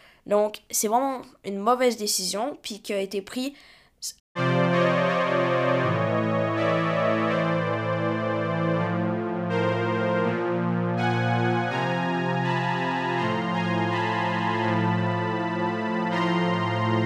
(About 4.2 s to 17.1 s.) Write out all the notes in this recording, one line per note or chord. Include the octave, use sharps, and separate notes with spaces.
C3 F3 C5 D5
C#5 D#5
C#5 D#5
A2 E3
D5 E5
A2 E3 C5 D5
A2 F3
A#4 C5
A#2 F3
F#5 G#5
C3 F3 G#5 A#5
A5 B5
A2 F3 A#5 C6
G#5 A#5
A5 B5
A2 F3
A2 F3 A#5 C6